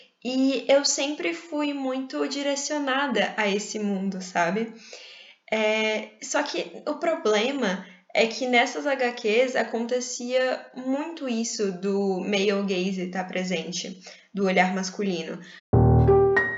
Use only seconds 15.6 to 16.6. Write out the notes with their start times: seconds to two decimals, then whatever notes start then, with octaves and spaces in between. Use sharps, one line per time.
15.73 D#1
16.08 G4
16.37 A#6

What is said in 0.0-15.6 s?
e eu sempre fui muito direcionada a esse mundo, sabe? É, só que o problema é que nessas HQs acontecia muito isso do male gaze estar presente, do olhar masculino.